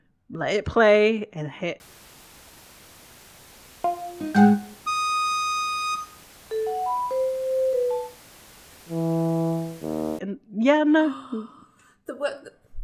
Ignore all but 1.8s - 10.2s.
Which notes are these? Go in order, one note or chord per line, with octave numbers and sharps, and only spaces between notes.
F4
D#4
A2 G#3 G#4 F#5 G5
D#6
A4
F#5
B5
C5
B4
A5
E3
D#2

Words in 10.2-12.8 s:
And yeah, no, the word